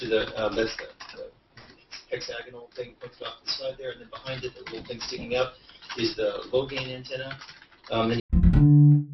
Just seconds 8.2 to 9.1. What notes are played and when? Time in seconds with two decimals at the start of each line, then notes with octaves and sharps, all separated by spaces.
8.33 F3
8.43 F3
8.53 D3